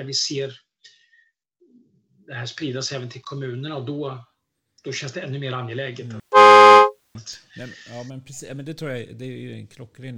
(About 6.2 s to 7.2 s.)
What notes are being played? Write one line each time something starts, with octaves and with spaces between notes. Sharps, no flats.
G#4 C5